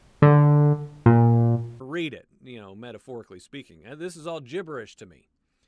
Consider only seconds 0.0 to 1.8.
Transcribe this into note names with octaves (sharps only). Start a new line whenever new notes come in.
D3
A#2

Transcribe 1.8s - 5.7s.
read it, you know, metaphorically speaking. This is all gibberish to me.